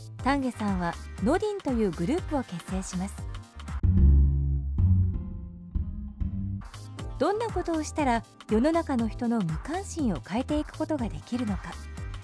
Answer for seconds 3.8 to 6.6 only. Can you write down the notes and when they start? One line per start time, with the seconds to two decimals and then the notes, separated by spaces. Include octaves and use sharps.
3.83 F#2
3.97 C#2
4.78 F#2
5.14 F3
5.75 G#3
6.20 G2